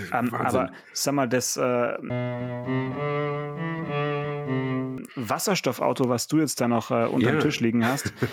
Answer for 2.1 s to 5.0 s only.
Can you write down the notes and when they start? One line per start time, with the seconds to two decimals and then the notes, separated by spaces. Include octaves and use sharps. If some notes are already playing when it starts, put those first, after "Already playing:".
Already playing: B2
2.65 C3
2.95 D3
3.57 E3
3.86 D3
4.47 C3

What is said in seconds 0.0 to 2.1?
ähm, aber sag mal, das äh,